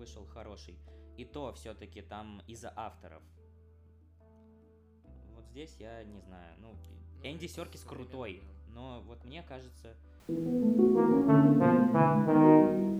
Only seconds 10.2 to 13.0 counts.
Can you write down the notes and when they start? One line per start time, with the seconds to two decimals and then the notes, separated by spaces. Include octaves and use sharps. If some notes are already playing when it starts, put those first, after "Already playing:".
10.29 E3
10.46 B3
10.62 A3
10.79 F#4
10.95 E3 A#3
11.11 C#4
11.28 D3 A3
11.44 A#3
11.61 B2 F3
11.77 A3
11.94 D3 E3
12.10 G#3
12.27 D#3 B3
12.43 F#4
12.60 G3
12.77 E4